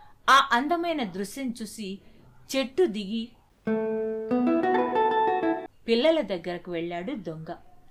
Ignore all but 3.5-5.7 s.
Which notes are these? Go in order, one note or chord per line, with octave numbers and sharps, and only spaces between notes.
A3
B3
E4
F#4
A4
B4
A4
A4
F#4
E4